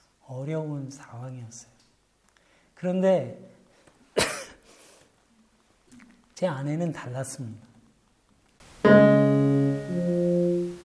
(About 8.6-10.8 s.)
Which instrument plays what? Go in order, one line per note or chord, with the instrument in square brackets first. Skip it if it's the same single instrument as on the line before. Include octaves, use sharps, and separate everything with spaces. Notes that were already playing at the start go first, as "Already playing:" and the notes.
[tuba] C#3 [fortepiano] G#3
[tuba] F3